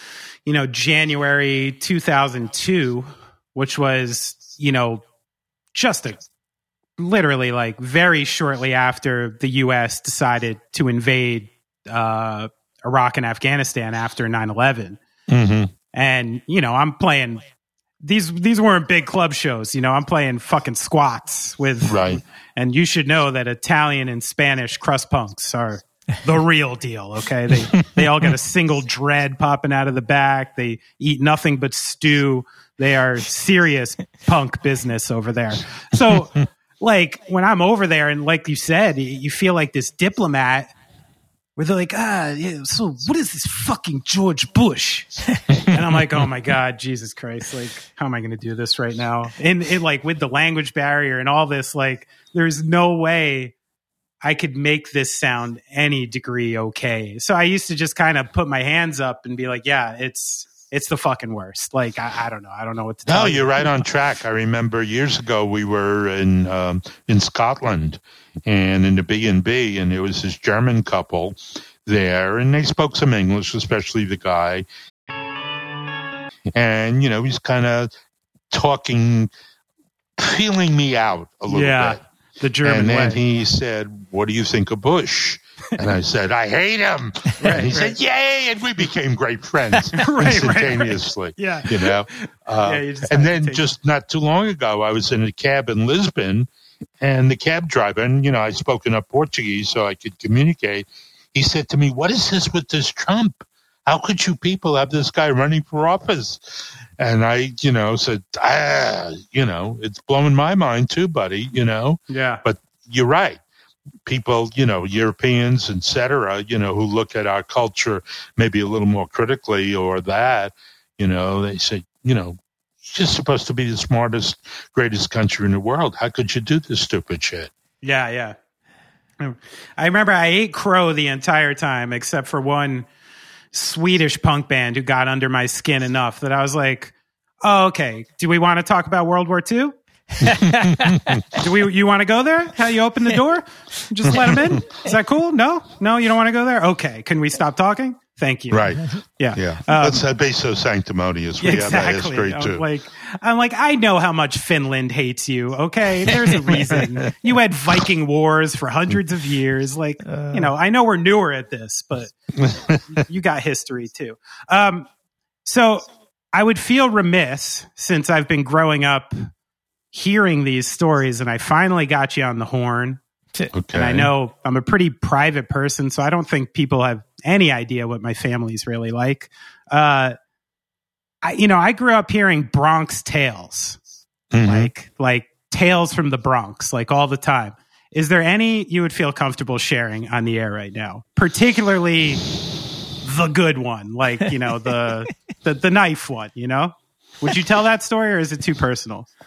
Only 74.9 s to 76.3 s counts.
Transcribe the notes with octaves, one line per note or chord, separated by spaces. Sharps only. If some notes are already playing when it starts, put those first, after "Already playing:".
C#3 A4 C#5
D3 B4 D5
D3
C#4 A4 C#5
C#4